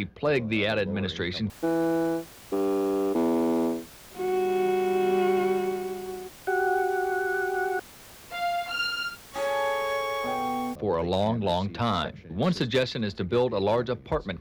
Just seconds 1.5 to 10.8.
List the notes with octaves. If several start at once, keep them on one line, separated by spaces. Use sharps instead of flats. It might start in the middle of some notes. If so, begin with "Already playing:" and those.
E3
G2
E2
G3 F#4
F#4 G4 F#5
F5
F6
G#4 A4 C#5 C#6
B2 G5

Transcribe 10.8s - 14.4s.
for a long, long time. One suggestion is to build a large apartment